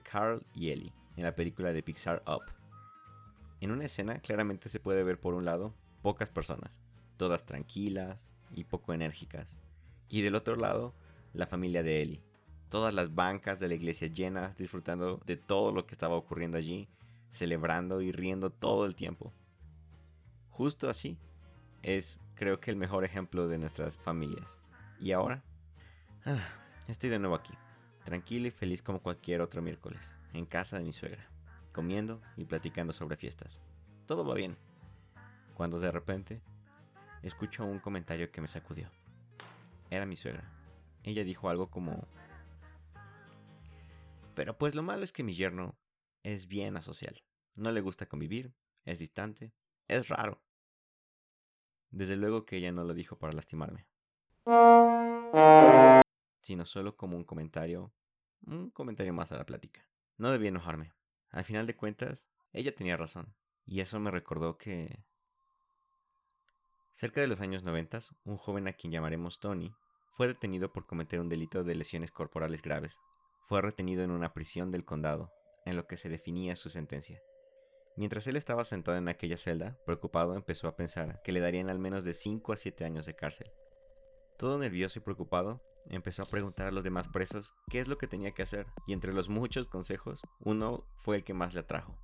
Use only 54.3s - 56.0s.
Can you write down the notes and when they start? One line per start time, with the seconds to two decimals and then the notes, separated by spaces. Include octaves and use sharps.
54.47 A#3
55.34 D#3
55.62 C3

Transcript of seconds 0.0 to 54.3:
Carl y Ellie en la película de Pixar Up. En una escena claramente se puede ver por un lado pocas personas, todas tranquilas y poco enérgicas, y del otro lado la familia de Ellie, todas las bancas de la iglesia llenas disfrutando de todo lo que estaba ocurriendo allí, celebrando y riendo todo el tiempo. Justo así es creo que el mejor ejemplo de nuestras familias. Y ahora Ah, estoy de nuevo aquí, tranquilo y feliz como cualquier otro miércoles, en casa de mi suegra, comiendo y platicando sobre fiestas. Todo va bien. Cuando de repente escucho un comentario que me sacudió. Era mi suegra. Ella dijo algo como... Pero pues lo malo es que mi yerno es bien asocial. No le gusta convivir, es distante, es raro. Desde luego que ella no lo dijo para lastimarme